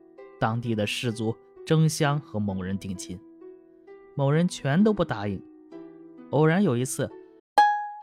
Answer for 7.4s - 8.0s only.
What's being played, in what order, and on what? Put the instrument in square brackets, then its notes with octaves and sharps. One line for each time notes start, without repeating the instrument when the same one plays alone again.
[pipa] G#5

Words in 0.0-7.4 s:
当地的士族争相和某人定亲，某人全都不答应。偶然有一次，